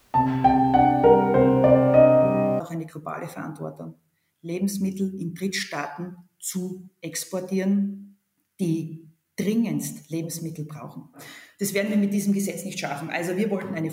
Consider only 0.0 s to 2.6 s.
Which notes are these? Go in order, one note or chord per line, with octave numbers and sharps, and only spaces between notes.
C3 A5
C3 G5
D4 F#5
G3 A#4
C3 C5
C3 D5
D4 D#5
G3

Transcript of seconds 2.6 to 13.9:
auch eine globale Verantwortung, Lebensmittel in Drittstaaten zu exportieren, die dringendst Lebensmittel brauchen. Das werden wir mit diesem Gesetz nicht schaffen. Also wir wollten eine